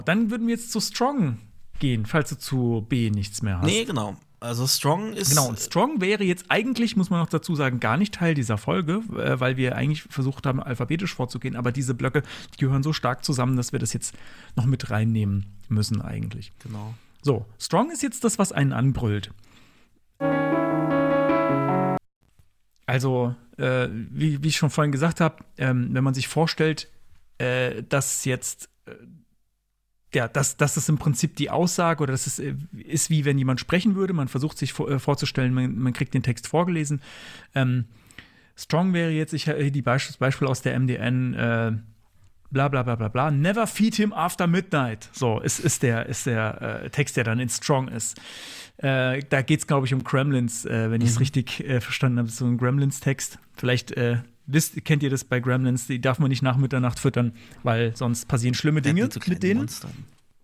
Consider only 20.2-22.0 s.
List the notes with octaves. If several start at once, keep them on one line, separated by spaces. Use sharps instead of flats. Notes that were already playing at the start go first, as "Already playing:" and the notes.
Already playing: D#3 C#4
C#4
E4
D#3
C#4
C#4
E4
C#3
F#3